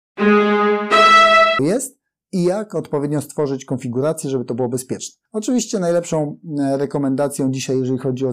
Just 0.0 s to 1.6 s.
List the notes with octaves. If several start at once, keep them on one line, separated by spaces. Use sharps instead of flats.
G#3
E5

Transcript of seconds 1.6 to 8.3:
jest i jak odpowiednio stworzyć konfigurację, żeby to było bezpieczne. Oczywiście najlepszą e, rekomendacją dzisiaj, jeżeli chodzi o